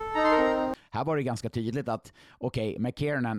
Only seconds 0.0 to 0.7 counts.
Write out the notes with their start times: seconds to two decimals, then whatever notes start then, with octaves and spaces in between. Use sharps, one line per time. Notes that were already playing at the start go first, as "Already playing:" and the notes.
Already playing: A4
0.14 D#4 A#5
0.24 C6
0.31 A#4 A#5
0.38 C4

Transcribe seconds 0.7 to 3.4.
Här var det ganska tydligt att, okej, okay, McKiernan,